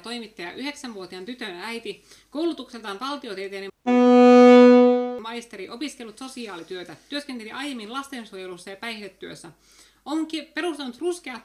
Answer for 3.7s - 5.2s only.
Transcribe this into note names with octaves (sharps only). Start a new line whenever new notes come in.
B3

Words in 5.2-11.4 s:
maisteri, opiskellut sosiaalityötä, työskenteli aiemmin lastensuojelussa ja päihdetyössä. Onkin perustanut ruskeat